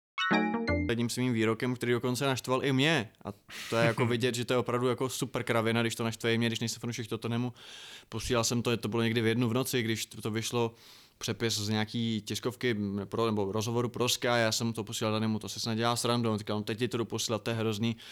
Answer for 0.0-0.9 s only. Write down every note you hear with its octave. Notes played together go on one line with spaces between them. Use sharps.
C#6 E6 F#6 A#6
F#3 A3 D#4 G#5 A#6 D7
A#3
F2 D4 C7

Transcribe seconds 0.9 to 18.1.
jedním svým výrokem, který dokonce naštval i mě. A to je jako vidět, že to je opravdu jako super kravina, když to naštve i mě, když nejsem fanoušek Tottenhamu. Posílal jsem to, to bylo někdy v jednu v noci, když to, vyšlo přepis z nějaký tiskovky pro, nebo rozhovoru pro Sky, já jsem to posílal danému, to se snad dělá srandu, on říkal, no teď ti to jdu posílat, to je hrozný,